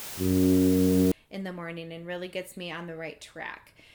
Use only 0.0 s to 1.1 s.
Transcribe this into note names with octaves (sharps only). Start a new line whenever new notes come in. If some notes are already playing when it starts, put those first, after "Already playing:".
F#2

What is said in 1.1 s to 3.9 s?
in the morning and really gets me on the right track.